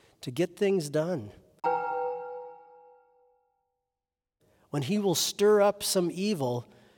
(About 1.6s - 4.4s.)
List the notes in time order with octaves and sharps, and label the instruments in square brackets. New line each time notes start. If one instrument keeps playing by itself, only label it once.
[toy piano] B4 G5 G#5 A#5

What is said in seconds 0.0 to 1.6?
to get things done,